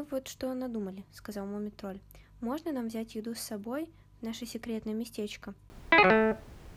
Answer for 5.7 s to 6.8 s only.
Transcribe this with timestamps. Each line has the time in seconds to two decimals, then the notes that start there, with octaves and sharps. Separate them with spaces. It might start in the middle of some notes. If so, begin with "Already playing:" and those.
5.92 E4
5.98 G#4
6.04 F#3
6.10 A3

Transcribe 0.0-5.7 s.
вот что надумали»,— сказал Мумитроль. «Можно нам взять еду с собой в наше секретное местечко